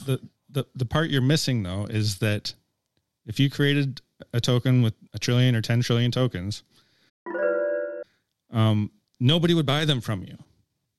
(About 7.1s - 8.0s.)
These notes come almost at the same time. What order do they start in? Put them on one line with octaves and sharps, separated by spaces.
F4 E4 C5 D5 B4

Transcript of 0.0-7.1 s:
The, the the part you're missing though is that if you created a token with a trillion or ten trillion tokens,